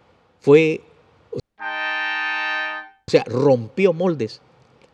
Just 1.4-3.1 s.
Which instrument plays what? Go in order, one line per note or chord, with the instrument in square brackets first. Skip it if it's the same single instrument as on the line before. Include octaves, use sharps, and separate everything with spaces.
[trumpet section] G#3 D#4 G5 A5